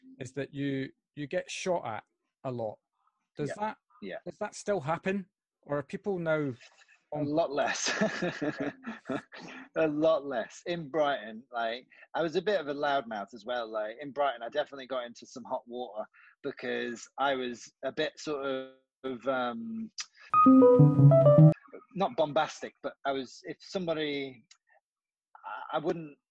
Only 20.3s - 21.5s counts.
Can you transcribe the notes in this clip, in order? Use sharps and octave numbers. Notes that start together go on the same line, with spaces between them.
D#6
C4
B4
D3
C#3
E5
D5
D#3